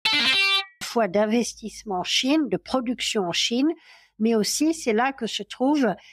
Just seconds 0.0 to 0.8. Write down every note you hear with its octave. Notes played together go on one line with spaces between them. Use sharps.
A4
D4
A#3
C4
G4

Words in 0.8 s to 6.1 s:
fois d'investissement en Chine, de production en Chine, mais aussi c'est là que se trouvent